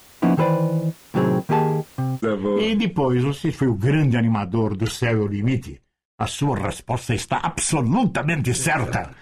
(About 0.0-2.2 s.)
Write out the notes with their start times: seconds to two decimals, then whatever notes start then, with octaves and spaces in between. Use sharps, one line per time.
0.22 F3 A#3 B3 C#4 D#4 E4
0.37 D#3 E3 A4 B4 C5 D5
1.14 A2 C3 D#3 F#3 C4 G#4
1.49 D#3 A#3 G4 G#4 A5
1.98 C3